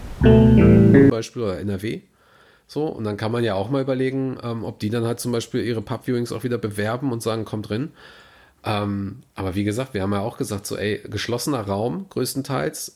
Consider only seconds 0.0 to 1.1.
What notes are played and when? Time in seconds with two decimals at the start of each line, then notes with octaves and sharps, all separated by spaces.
0.21 C#2 B2 A3
0.57 A2 E3 G3
0.94 C#3